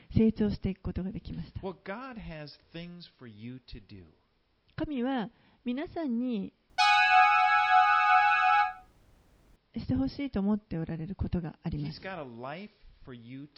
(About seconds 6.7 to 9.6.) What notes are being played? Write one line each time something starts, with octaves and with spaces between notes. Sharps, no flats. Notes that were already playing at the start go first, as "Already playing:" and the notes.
F#5 G#5 D#6 E6